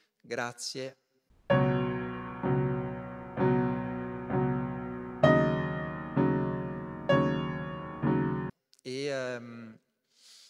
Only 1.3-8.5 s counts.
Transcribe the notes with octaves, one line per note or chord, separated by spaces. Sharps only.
C#2 B2 F#3 C#5
C#2 B2 F#3
C#2 B2 F#3
C#2 B2 F#3
D#2 C#3 F#3 D#5
D#2 C#3 F#3
D#2 C#3 F#3 C#5
D#2 C#3 F#3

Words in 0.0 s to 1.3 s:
grazie.